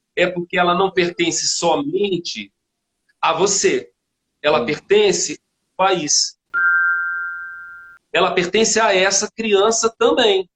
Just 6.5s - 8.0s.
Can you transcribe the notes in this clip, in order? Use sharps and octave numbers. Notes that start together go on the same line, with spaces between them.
F6 G6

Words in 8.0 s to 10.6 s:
Ela pertence a essa criança também.